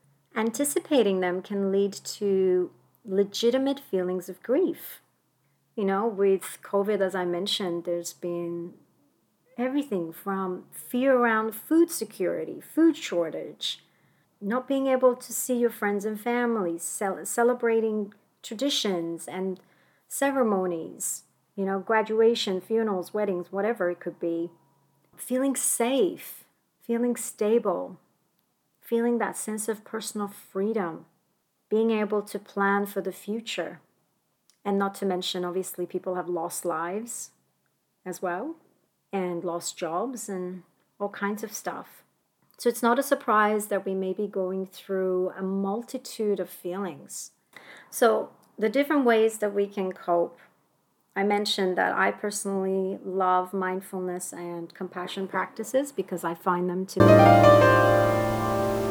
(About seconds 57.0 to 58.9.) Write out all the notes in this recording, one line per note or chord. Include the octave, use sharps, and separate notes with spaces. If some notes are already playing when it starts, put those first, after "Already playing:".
Already playing: A2 G3 D4 F4 A4 A#4 C5 D5
D#5
G5
F5
D5
C5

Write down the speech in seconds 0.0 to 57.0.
anticipating them can lead to legitimate feelings of grief. You know, with COVID, as I mentioned, there's been everything from fear around food security, food shortage, not being able to see your friends and family, cel- celebrating traditions and ceremonies, you know, graduation, funerals, weddings, whatever it could be, feeling safe, feeling stable, feeling that sense of personal freedom, being able to plan for the future. And not to mention, obviously, people have lost lives as well and lost jobs and all kinds of stuff. So it's not a surprise that we may be going through a multitude of feelings. So the different ways that we can cope. I mentioned that I personally love mindfulness and compassion practices because I find them to